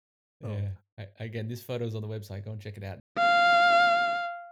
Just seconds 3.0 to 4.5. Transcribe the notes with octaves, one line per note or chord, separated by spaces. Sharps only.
F5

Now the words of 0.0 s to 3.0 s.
うん Yeah. I, again, this photo's on the website. Go and check it out.